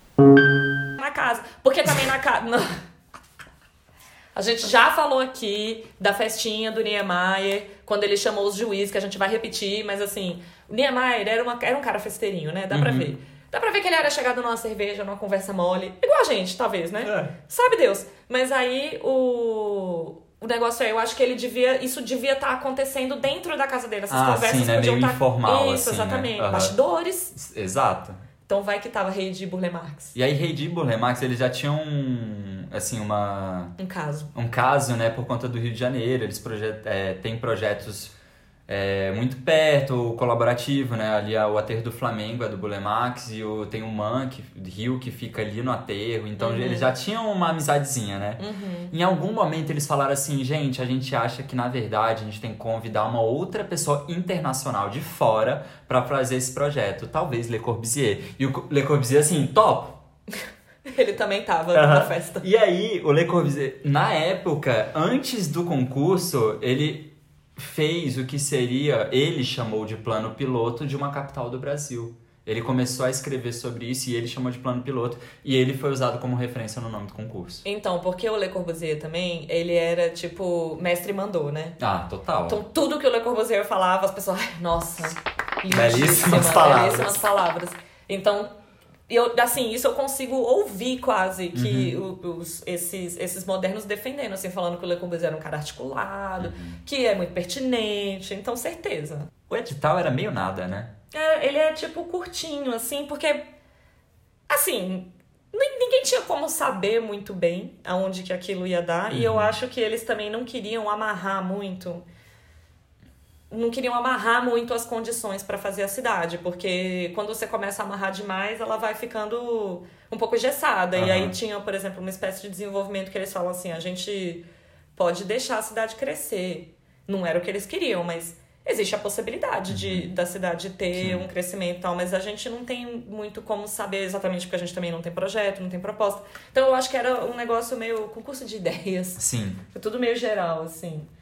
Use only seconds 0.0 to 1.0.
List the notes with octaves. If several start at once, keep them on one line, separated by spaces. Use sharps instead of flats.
C#3
G6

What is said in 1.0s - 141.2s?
na casa. Porque também na casa. A gente já falou aqui da festinha do Niemeyer, quando ele chamou os juízes, que a gente vai repetir, mas assim, o Niemeyer era, uma, era um cara festeirinho, né? Dá pra Uhum. ver. Dá pra ver que ele era chegado numa cerveja, numa conversa mole. Igual a gente, talvez, né? É. Sabe Deus. Mas aí o. O negócio é, eu acho que ele devia. Isso devia estar acontecendo dentro da casa dele. Essas Ah, conversas sim, né? podiam Meio estar. informal, Isso, assim, né? exatamente. Aham. Bastidores. Exato. Então vai que tava rei de Burle Marx. E aí, Heidi e Burle Marx, eles já tinham, assim, uma... Um caso. um caso, né, por conta do Rio de Janeiro. Eles projet, é, têm projetos é, muito perto, colaborativo, né? Ali a- o aterro do Flamengo é do Bulemax e o, tem o Man, que, Rio, que fica ali no aterro. Então Uhum. eles já tinham uma amizadezinha, né? Em algum momento eles falaram assim, gente, a gente acha que na verdade a gente tem que convidar uma outra pessoa internacional de fora pra fazer esse projeto. Talvez Le Corbusier. E o Le Corbusier assim, top! Ele também tava na Aham. festa. E aí, o Le Corbusier, na época, antes do concurso, ele fez o que seria, ele chamou de plano piloto de uma capital do Brasil. Ele começou a escrever sobre isso e ele chamou de plano piloto e ele foi usado como referência no nome do concurso. Então, porque o Le Corbusier também, ele era tipo, mestre mandou, né? Ah, total. Então, tudo que o Le Corbusier falava, as pessoas, nossa, Belíssimas palavras. belíssimas palavras. Então, eu, assim, isso eu consigo ouvir quase que Uhum. os, esses, esses modernos defendendo, assim, falando que o Le Corbusier era um cara articulado, Uhum. que é muito pertinente, então certeza. O edital era meio nada, né? É, ele é tipo curtinho, assim, porque. Assim, nin- ninguém tinha como saber muito bem aonde que aquilo ia dar. E eu acho que eles também não queriam amarrar muito. Não queriam amarrar muito as condições para fazer a cidade, porque quando você começa a amarrar demais, ela vai ficando um pouco engessada. E Aham. aí tinha, por exemplo, uma espécie de desenvolvimento que eles falam assim: a gente pode deixar a cidade crescer. Não era o que eles queriam, mas existe a possibilidade de, da cidade ter um crescimento e tal, mas a gente não tem muito como saber exatamente porque a gente também não tem projeto, não tem proposta. Então eu acho que era um negócio meio concurso de ideias. Sim. Foi tudo meio geral, assim.